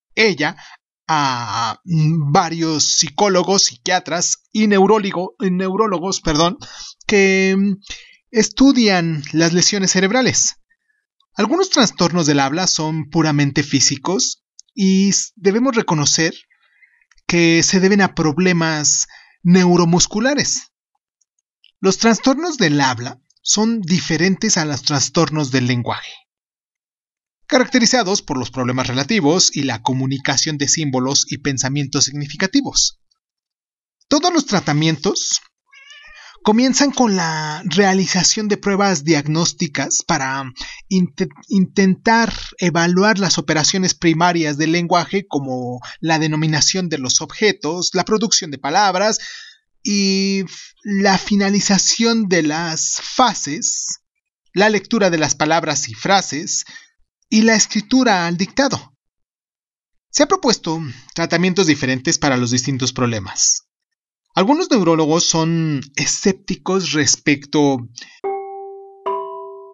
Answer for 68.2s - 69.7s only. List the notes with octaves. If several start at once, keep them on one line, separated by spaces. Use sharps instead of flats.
G4 G5
G4 E5 B5 C6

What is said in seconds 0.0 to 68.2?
ella a varios psicólogos, psiquiatras y neurólogos perdón, que estudian las lesiones cerebrales. Algunos trastornos del habla son puramente físicos y debemos reconocer que se deben a problemas neuromusculares. Los trastornos del habla son diferentes a los trastornos del lenguaje, caracterizados por los problemas relativos y la comunicación de símbolos y pensamientos significativos. Todos los tratamientos comienzan con la realización de pruebas diagnósticas para intentar evaluar las operaciones primarias del lenguaje como la denominación de los objetos, la producción de palabras, y la finalización de las fases, la lectura de las palabras y frases y la escritura al dictado. Se han propuesto tratamientos diferentes para los distintos problemas. Algunos neurólogos son escépticos respecto